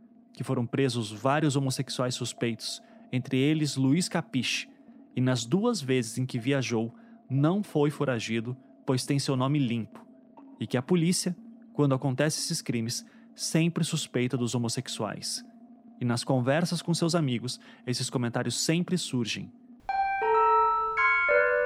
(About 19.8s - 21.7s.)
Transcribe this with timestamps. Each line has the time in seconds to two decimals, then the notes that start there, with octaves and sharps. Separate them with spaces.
19.89 G5
20.22 A4 A#5
20.34 E6
20.97 C6 F6 G#6 C#7
21.29 B4 D5